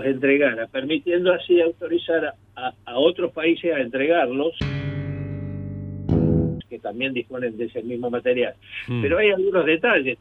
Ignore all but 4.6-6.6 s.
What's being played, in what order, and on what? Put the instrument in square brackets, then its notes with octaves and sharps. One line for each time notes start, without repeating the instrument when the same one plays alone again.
[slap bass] G1 C#3 G3
[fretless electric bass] D#1 G#1 E2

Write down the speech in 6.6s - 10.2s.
que también disponen de ese mismo material. mm, Pero hay algunos detalles,